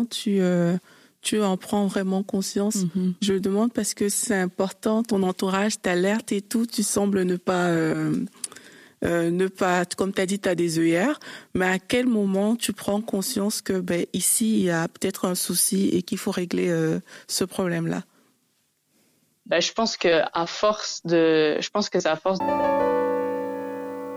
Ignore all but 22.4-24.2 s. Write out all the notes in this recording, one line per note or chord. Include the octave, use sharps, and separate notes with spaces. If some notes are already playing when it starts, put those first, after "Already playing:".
Already playing: A2 G3 C#4 E4 A5
D5
D5
C#5
B4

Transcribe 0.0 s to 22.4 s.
tu tu en prends vraiment conscience? Mhm. Je demande parce que c'est important, ton entourage t'alerte et tout, tu sembles ne pas, euh, euh, ne pas, comme tu as dit, tu as des œillères, mais à quel moment tu prends conscience que ben, ici, il y a peut-être un souci et qu'il faut régler euh, ce problème-là? Bah, je pense que à force de, je pense que c'est à force